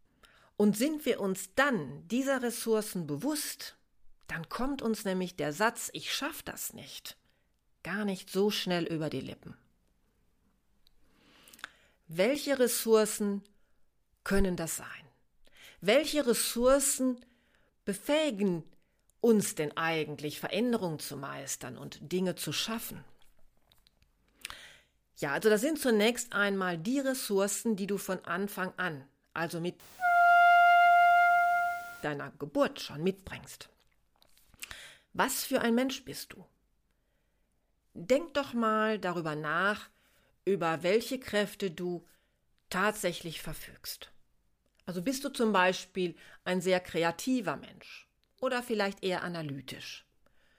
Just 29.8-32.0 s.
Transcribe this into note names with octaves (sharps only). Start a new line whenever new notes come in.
F5